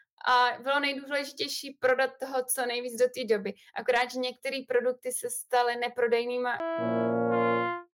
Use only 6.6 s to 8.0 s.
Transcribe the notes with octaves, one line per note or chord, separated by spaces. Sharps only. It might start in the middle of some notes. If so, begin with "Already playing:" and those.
Already playing: E4
A#2 F3 A#3 C#4
F4